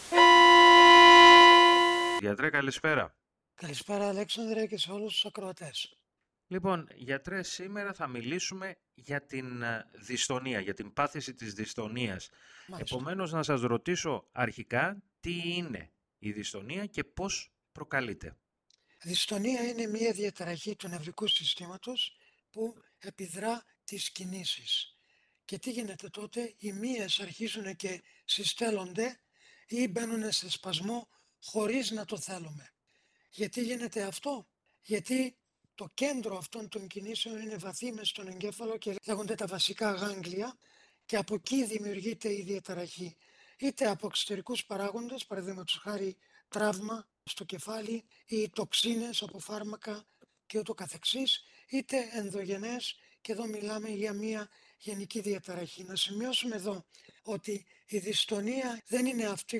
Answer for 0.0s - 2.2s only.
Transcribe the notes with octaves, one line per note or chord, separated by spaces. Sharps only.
F4 B5